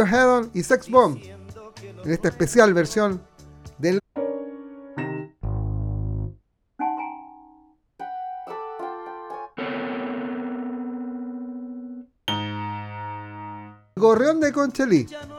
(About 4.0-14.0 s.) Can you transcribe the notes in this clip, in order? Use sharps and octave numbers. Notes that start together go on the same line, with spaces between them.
C#4 D4 A#4 B4 C#5 D5
C3 D#3 A#6 E7
G#1
C#4 D#4 F#5 G#5 A5 C6
G5 G#5 A#5 C6
F#5 G5 B5
A4 B5 D6 E6
F4 G5
G5
C#5 G#5
B3 C4 A4 A#4 C#5
G#2 G7